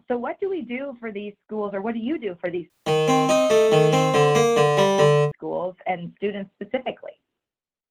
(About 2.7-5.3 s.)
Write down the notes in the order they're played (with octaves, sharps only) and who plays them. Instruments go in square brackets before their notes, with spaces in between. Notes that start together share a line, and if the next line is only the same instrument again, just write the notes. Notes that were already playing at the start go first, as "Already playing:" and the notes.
[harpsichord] D#3
C4
D#4
A3
D#3
C4
D3
A#3
D3
G3
D3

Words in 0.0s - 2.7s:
So what do we do for these schools or what do you do for these